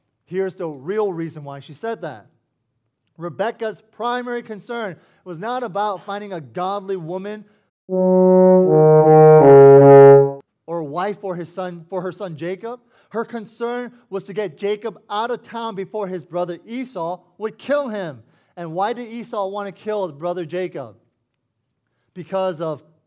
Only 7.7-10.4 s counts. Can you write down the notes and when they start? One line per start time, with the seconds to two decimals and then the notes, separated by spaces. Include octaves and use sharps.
7.91 F#3
8.66 D#3
9.03 D#3
9.41 C#3
9.79 C#3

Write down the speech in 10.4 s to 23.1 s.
or wife for his son for her son Jacob. Her concern was to get Jacob out of town before his brother Esau would kill him. And why did Esau want to kill his brother Jacob? Because of